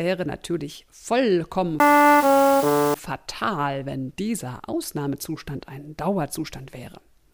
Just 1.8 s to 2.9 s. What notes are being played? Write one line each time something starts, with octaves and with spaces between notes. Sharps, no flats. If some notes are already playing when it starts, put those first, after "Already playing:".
Already playing: D4
C#4
D3